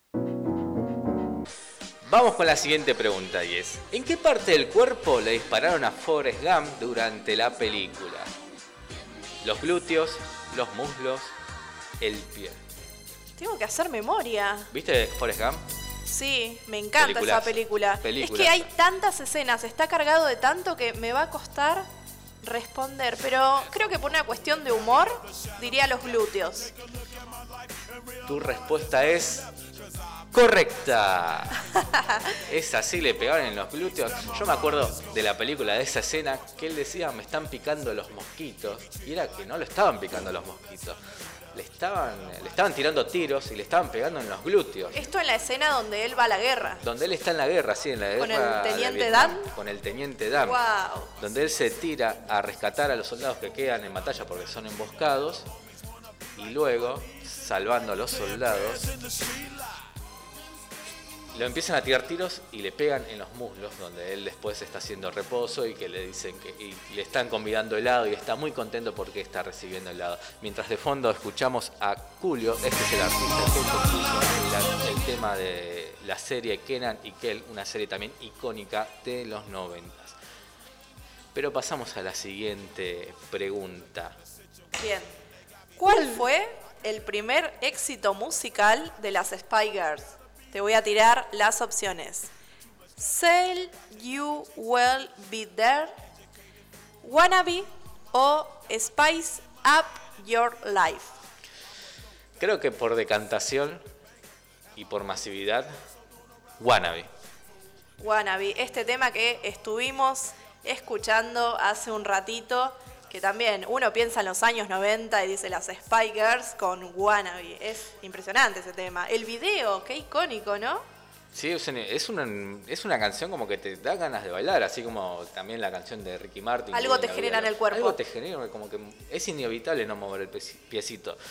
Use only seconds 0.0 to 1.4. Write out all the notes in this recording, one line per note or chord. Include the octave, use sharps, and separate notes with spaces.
B2 F#3 C#4 E4 B4
F#1 F#2 E3 B3 E4
B2 A#3 C#4
D2 D3 F#3 A#3